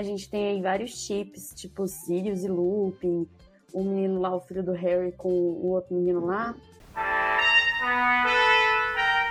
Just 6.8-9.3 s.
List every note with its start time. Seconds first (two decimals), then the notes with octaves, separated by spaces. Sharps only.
6.97 G3 C4 E4 A4 A5
7.38 A#5
7.81 B3
8.24 A4 B4
8.95 A#4 G5 A#5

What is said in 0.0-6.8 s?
A gente tem aí vários chips, tipo Sirius e Lupin, o menino lá, o filho do Harry com o outro menino lá.